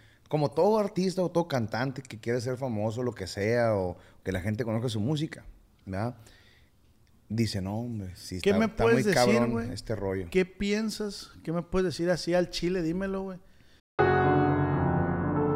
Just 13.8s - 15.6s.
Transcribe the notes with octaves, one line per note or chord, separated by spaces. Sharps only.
F#1 F#4 G#4
D3
F#1
F2
F#1
D3
A4